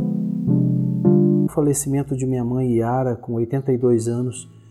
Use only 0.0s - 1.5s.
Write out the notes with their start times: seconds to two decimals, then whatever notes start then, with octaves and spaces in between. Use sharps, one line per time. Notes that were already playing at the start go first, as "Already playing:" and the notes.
Already playing: D3 F3 G#3 B3
0.47 C3 F3 G#3 D4
1.05 D3 G3 D4 F4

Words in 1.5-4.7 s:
falecimento de minha mãe Yara, com 82 anos,